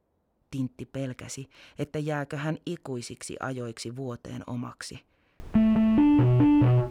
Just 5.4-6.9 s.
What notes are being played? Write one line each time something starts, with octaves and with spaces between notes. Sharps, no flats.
A3
A3
D4
B2
D4
B2